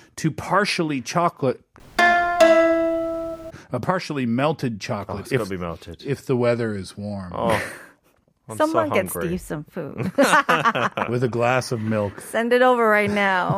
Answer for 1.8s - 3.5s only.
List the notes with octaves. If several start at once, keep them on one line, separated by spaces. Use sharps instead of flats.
F4
E4